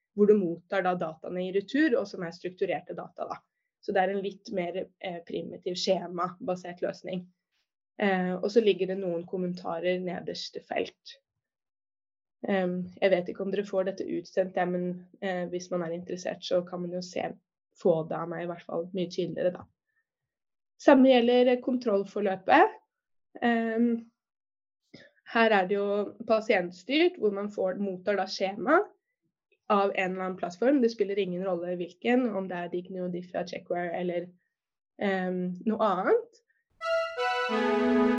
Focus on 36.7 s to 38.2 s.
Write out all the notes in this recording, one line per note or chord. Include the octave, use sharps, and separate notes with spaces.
E5 F6
B4 F#5 E6 F#6
A3 B3 G#4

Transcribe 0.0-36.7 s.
hvor du mottar da dataene i retur, og som er strukturerte data. da. Så det er en litt mer eh, primitiv skjemabasert løsning. Eh, og så ligger det noen kommentarer nederst til felt. Um, jeg vet ikke om dere får dette utsendt, ja, men eh, hvis man er interessert, så kan man jo se, få det av meg i hvert fall mye tydeligere, da. Samme gjelder kontrollforløpet. Um, her er det jo pasientstyrt, hvor man får, mottar da skjema av en eller annen plattform. Det spiller ingen rolle hvilken, om det er Digno, Diffia, Checkware eller um, noe annet.